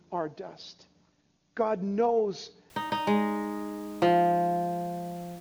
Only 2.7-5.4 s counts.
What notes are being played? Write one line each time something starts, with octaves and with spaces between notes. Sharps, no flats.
D#4
D#4
G#3
F3